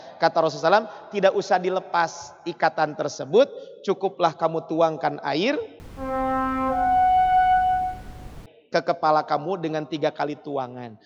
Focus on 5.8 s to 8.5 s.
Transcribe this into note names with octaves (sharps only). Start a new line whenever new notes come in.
C4
F#5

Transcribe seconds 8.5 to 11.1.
ke kepala kamu dengan tiga kali tuangan.